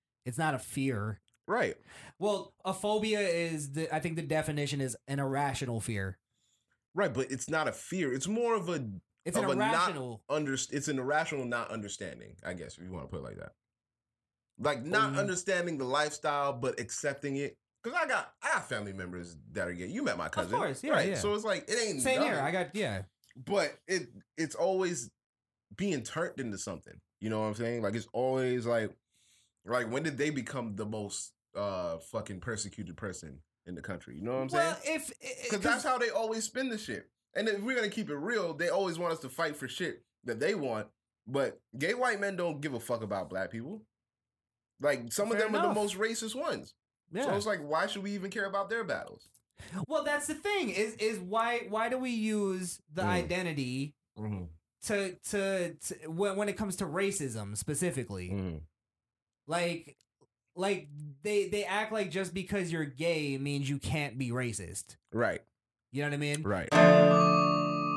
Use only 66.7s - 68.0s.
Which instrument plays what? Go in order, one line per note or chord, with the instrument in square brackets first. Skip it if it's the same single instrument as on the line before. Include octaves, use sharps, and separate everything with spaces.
[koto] D3 F3 A3 D4 [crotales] D#6
[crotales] D6
C#6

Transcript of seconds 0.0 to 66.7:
it's not a fear. Right. Well, a phobia is the I think the definition is an irrational fear. Right, but it's not a fear. It's more of a It's of an irrational. under it's an irrational not understanding, I guess, if you want to put it like that. Like not Um, understanding the lifestyle, but accepting it. Cause I got I got family members that are gay. You met my cousin. course, yeah, right? yeah. So it's like it ain't Same here. I got yeah. But it it's always being turned into something. You know what I'm saying? Like it's always like like when did they become the most uh fucking persecuted person in the country? You know what I'm Well, saying? if Because that's how they always spin the shit. And if we're gonna keep it real, they always want us to fight for shit that they want. But gay white men don't give a fuck about black people. Like some of Fair them are the most racist ones. So it's like, why should we even care about their battles? Well, that's the thing. Is is why why do we use the Mm. identity to to, to when when it comes to racism specifically? Mm. Like like they they act like just because you're gay means you can't be racist. Right. You know what I mean? Right.